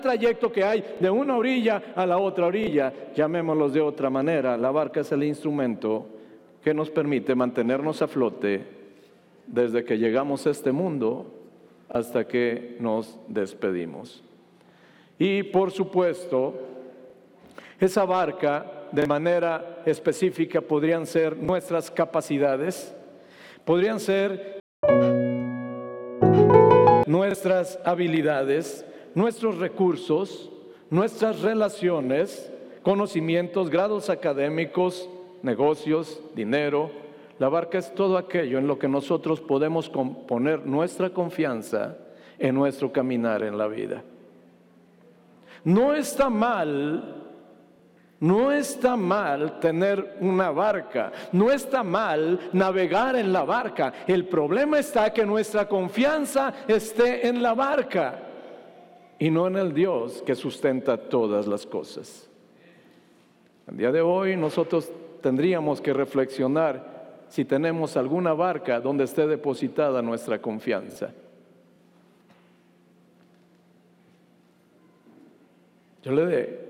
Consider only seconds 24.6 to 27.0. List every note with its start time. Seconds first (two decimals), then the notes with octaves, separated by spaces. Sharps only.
24.83 D5
24.88 B2 C#5
26.21 A2 E3 F#4
26.38 G#4
26.50 B4
26.54 A4
26.71 B4
26.87 G#5